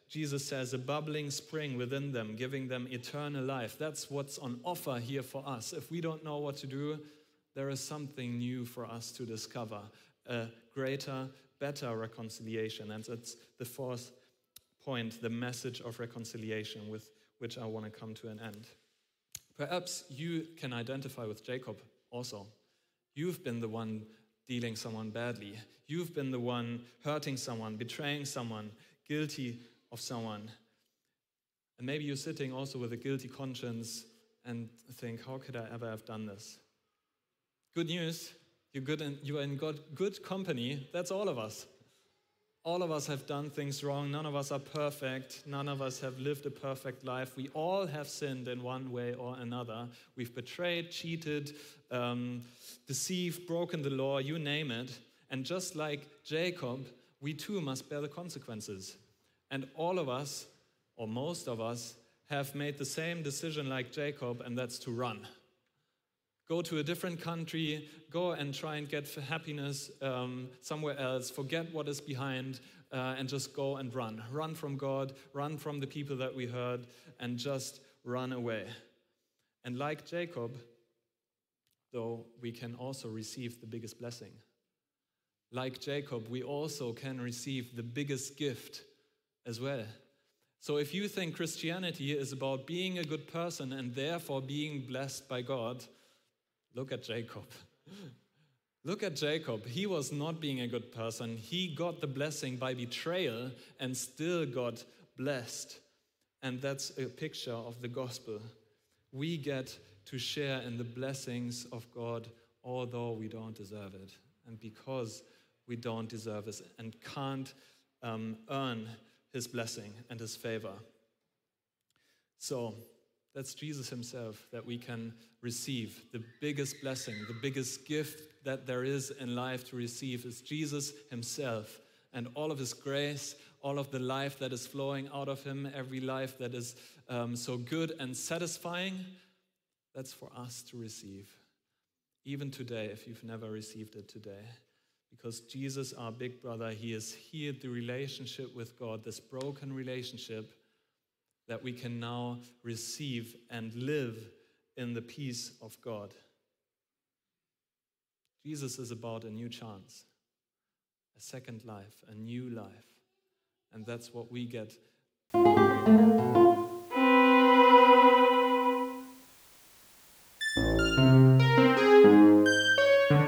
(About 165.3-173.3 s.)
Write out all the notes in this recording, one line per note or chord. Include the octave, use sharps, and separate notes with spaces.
F4
G#4
G4
C4
A3
A#3
B2
F4
C4 B4
A6
A1
F6
C3
A#4
C4
G#4
G#2
G6
C#5
D3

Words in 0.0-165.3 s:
Jesus says, a bubbling spring within them, giving them eternal life. That's what's on offer here for us. If we don't know what to do, there is something new for us to discover a greater, better reconciliation. And it's the fourth point, the message of reconciliation, with which I want to come to an end. Perhaps you can identify with Jacob also. You've been the one dealing someone badly. You've been the one hurting someone, betraying someone, guilty of someone. And maybe you're sitting also with a guilty conscience and think, how could I ever have done this? Good news, you're, good in, you are in good, good company. That's all of us. All of us have done things wrong. None of us are perfect. None of us have lived a perfect life. We all have sinned in one way or another. We've betrayed, cheated, um, deceived, broken the law, you name it. And just like Jacob, we too must bear the consequences. And all of us, or most of us, have made the same decision like Jacob, and that's to run. Go to a different country, go and try and get happiness um, somewhere else, forget what is behind, uh, and just go and run. Run from God, run from the people that we heard, and just run away. And like Jacob, though, we can also receive the biggest blessing. Like Jacob, we also can receive the biggest gift as well. So if you think Christianity is about being a good person and therefore being blessed by God, look at Jacob. Look at Jacob. He was not being a good person. He got the blessing by betrayal and still got blessed. And that's a picture of the gospel. We get to share in the blessings of God, although we don't deserve it. And because we don't deserve it and can't um, earn his blessing and his favor. So that's Jesus himself that we can receive. The biggest blessing, the biggest gift that there is in life to receive is Jesus himself and all of his grace, all of the life that is flowing out of him, every life that is um, so good and satisfying. That's for us to receive. Even today, if you've never received it today because Jesus, our big brother, he has healed the relationship with God, this broken relationship that we can now receive and live in the peace of God. Jesus is about a new chance, a second life, a new life. And that's what we get